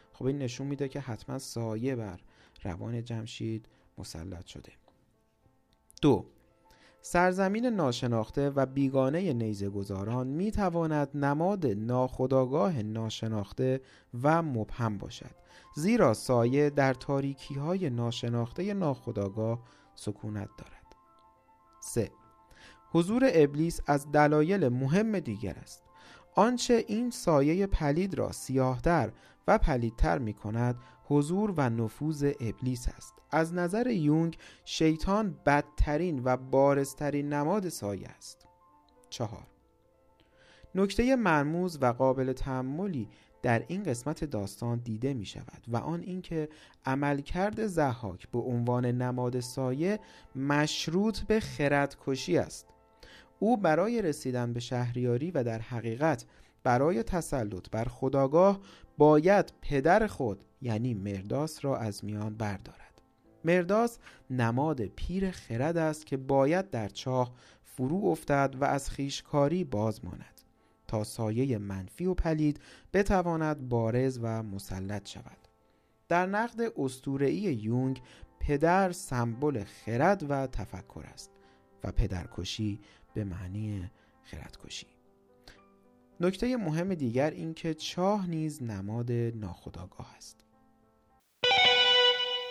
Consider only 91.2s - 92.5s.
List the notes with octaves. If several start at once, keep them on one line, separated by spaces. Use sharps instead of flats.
B4
G5
F#5
B4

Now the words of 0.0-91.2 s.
خب این نشون میده که حتما سایه بر روان جمشید مسلط شده. دو. سرزمین ناشناخته و بیگانه نیزه گذاران می تواند نماد ناخداگاه ناشناخته و مبهم باشد زیرا سایه در تاریکی های ناشناخته ناخداگاه سکونت دارد. 3. حضور ابلیس از دلایل مهم دیگر است. آنچه این سایه پلید را سیاهتر و پلیدتر می کند حضور و نفوذ ابلیس است. از نظر یونگ شیطان بدترین و بارزترین نماد سایه است. چهار. نکته مرموز و قابل تحملی در این قسمت داستان دیده می شود و آن اینکه عملکرد زحاک به عنوان نماد سایه مشروط به خردکشی است. او برای رسیدن به شهریاری و در حقیقت برای تسلط بر خداگاه باید پدر خود یعنی مرداس را از میان بردارد. مرداس نماد پیر خرد است که باید در چاه فرو افتد و از خیشکاری باز ماند تا سایه منفی و پلید بتواند بارز و مسلط شود. در نقد استورعی یونگ پدر سمبل خرد و تفکر است و پدرکشی به معنی خردکشی. نکته مهم دیگر این که چاه نیز نماد ناخداگاه است